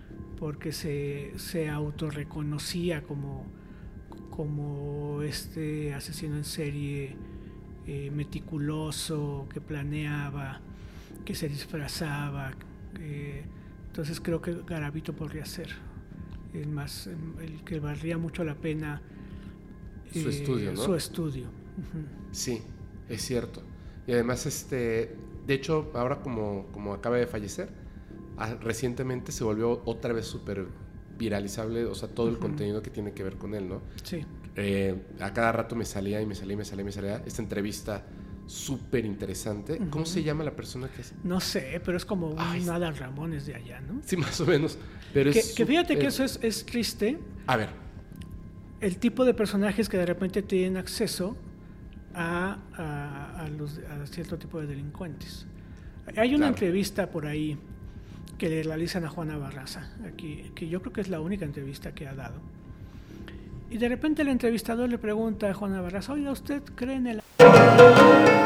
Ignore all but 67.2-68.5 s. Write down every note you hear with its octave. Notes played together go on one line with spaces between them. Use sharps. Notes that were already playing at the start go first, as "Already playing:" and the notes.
E3 G3 G#3 A#3 C#4
A#2 A#3 G#4
B3 F4 C5
G#3 C#4 D#4
A4